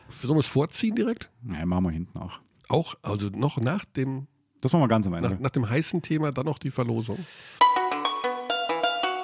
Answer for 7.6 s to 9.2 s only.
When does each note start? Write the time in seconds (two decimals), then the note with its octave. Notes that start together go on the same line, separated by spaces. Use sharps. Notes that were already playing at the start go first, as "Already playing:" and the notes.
7.61 B5
7.76 F#4
7.91 D3
8.05 C#6
8.24 B3
8.50 F5
8.69 E3
8.83 F5
9.03 F#4